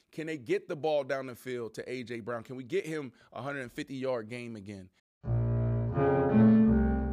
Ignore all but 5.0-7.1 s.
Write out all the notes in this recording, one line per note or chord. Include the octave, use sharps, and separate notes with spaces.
A#1
F2 C#3
A#2 A3
C2